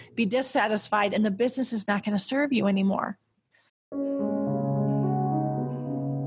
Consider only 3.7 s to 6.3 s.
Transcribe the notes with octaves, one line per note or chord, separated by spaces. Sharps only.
C#4
G#3
C#3
G#3
F#4
D#4
B3
C#3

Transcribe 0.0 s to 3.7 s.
be dissatisfied, and the business is not going to serve you anymore.